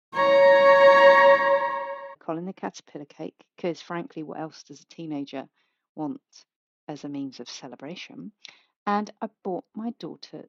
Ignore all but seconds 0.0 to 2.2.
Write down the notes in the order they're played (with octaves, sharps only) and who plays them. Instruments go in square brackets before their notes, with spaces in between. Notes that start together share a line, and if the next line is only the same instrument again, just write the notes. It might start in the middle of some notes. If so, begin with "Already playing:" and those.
[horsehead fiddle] C#5 A#5